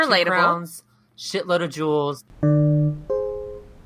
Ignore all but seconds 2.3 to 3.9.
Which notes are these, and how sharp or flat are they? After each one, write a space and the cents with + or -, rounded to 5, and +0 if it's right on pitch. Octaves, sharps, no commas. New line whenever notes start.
D3 +40 D5 +0
G#4 +0 C5 +0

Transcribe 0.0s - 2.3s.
relatable. crowns, shitload of jewels,